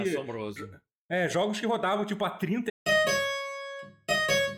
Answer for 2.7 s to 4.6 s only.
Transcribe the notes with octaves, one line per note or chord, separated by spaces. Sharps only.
D#5
C#5
D#5
C#5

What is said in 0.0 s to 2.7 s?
assombroso. É, jogos que rodavam tipo a 30